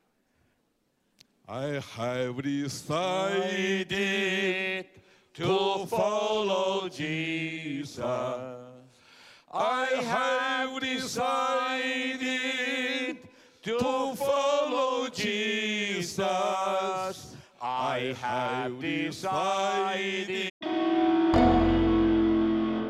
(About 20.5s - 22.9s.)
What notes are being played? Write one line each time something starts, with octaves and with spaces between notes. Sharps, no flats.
D#4 E4 F#4
F1 C3 A3 B3 D5 F5 F#5